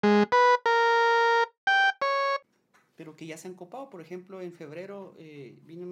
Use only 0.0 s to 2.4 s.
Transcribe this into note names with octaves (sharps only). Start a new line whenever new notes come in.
G#3
B4
A#4
G5
C#5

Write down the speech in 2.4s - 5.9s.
pero que ya se han copado. Por ejemplo, en febrero eh, vinieron